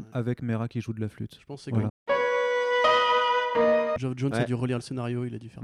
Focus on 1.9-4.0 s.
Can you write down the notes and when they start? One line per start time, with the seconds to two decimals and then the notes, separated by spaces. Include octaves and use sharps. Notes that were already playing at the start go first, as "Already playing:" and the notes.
2.09 B4 C#5
2.84 D#5
3.55 A#3 D#5